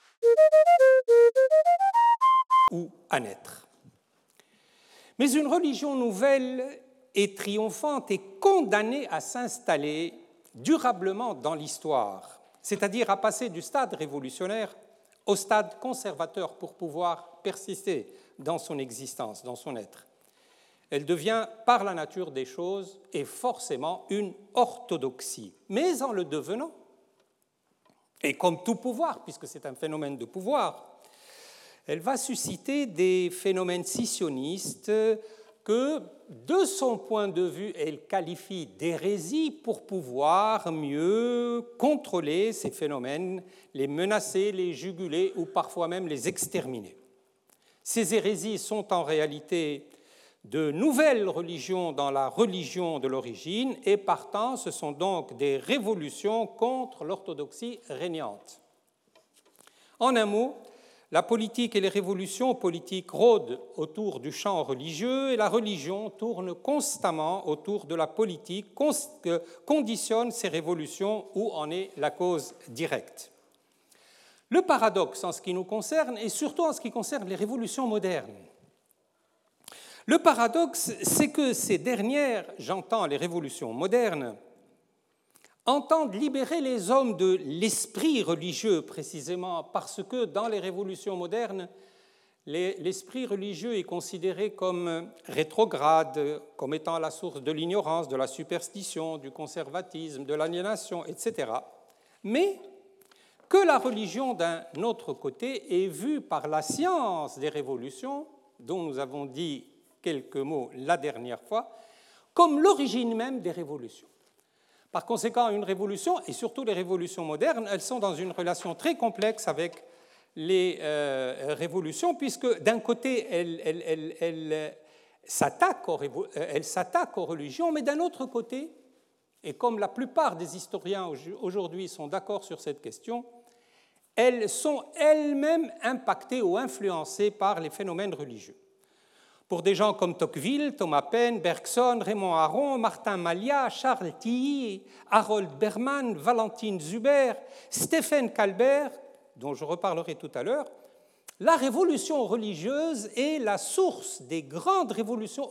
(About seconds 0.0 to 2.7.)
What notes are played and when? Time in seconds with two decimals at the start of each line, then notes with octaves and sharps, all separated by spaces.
0.23 A#4
0.37 D#5
0.52 D#5
0.66 F5
0.79 C5
1.08 A#4
1.36 C5
1.51 D#5
1.65 F5
1.79 G5
1.94 A#5
2.21 C6
2.50 C6